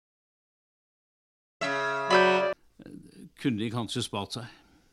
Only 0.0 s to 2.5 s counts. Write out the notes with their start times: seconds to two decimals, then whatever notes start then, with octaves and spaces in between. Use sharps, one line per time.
1.61 C#3 E5
2.10 F#3 D5 B5 E6 G6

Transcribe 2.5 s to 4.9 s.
kunne de kanskje spart seg.